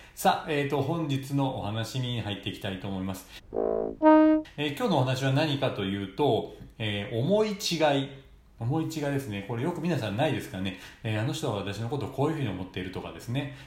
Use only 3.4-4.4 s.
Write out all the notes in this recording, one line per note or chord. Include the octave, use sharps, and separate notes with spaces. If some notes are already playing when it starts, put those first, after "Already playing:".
A1
D#4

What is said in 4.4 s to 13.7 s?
えー今日のお話は何かというと、えー思い違い。思い違いですね。これよく皆さんないですかね。えーあの人は私のことをこういうふうに思っているとかですね。